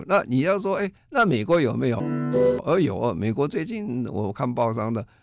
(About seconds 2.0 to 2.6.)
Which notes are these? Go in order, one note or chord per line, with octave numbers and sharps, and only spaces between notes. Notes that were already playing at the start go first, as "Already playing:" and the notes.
Already playing: D3 B3 E4
E2 B2 G3 B4